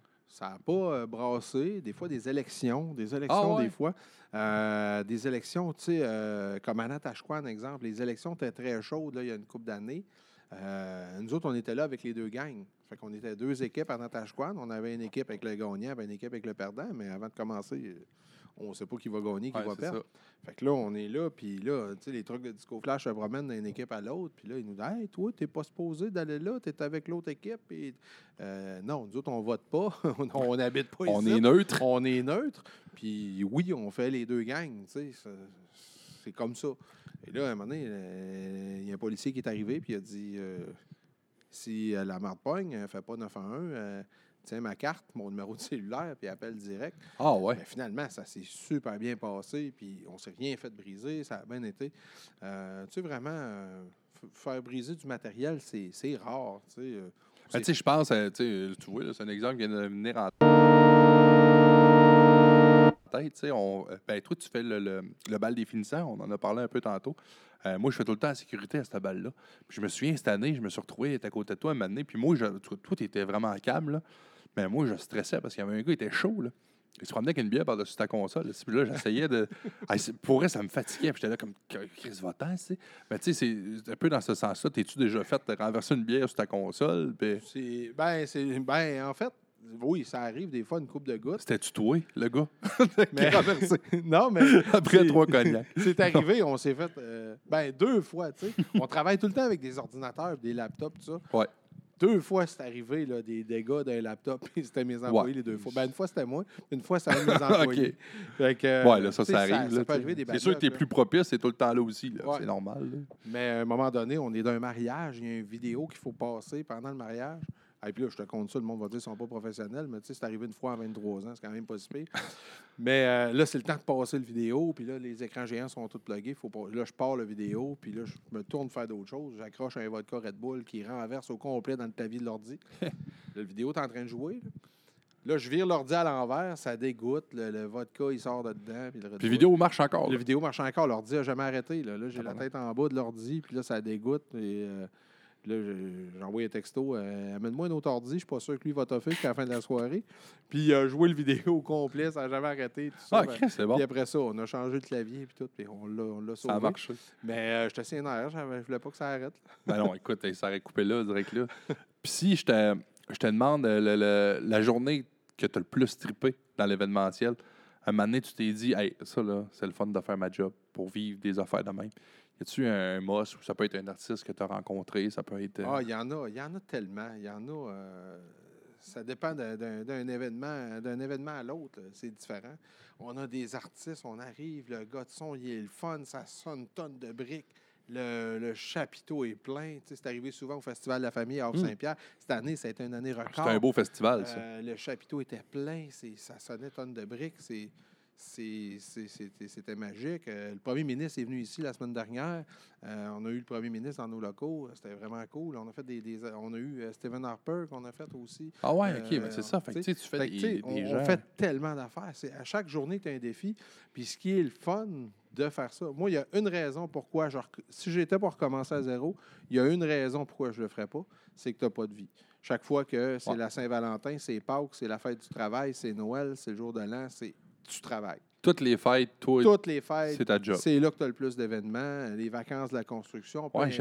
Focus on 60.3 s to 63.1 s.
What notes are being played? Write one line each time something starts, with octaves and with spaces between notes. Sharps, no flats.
D3 A#3 D#4 A#4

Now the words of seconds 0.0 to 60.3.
Ça n'a pas euh, brassé. Des fois, des élections. Des élections, Ah ouais? des fois. Euh, des élections, tu sais, comme à Natashquan, exemple. Les élections étaient très chaudes là, il y a une couple d'années. Nous autres, on était là avec les deux gangs. Fait qu'on était deux équipes à Natashquan. On avait une équipe avec le gagnant, une équipe avec le perdant. Mais avant de commencer, on sait pas qui va gagner, qui Ouais, va perdre. ça. Fait que là, on est là, puis là, tu sais, les trucs de Disco Flash se promènent d'une équipe à l'autre, puis là, ils nous disent Hey, toi, t'es pas supposé d'aller là, t'es avec l'autre équipe. Euh, non, nous autres, on vote pas, on n'habite pas On ici. est neutre. On est neutre, puis oui, on fait les deux gangs, tu sais, c'est- comme ça. Et là, à un moment donné, euh, il y a un policier qui est arrivé, puis il a dit euh, si euh, la marde pogne, fais pas 911, euh, tiens ma carte, mon numéro de cellulaire, puis appelle direct. Ah ouais. Mais finalement, ça s'est super bien passé, puis on s'est rien fait briser, ça a bien été. Euh, tu sais, vraiment, euh, faire briser du matériel, c'est rare, tu sais. euh, Ben, tu sais, je pense, tu vois, c'est un exemple qui vient de venir en